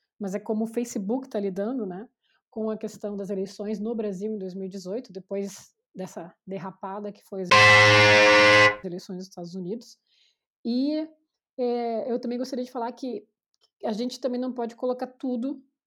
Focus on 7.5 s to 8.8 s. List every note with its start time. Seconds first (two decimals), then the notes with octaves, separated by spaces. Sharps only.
7.52 G#4 C5